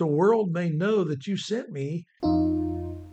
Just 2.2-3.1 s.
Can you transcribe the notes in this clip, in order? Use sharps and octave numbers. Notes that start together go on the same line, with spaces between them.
F2 D#4 F4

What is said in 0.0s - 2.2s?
the world may know that you sent me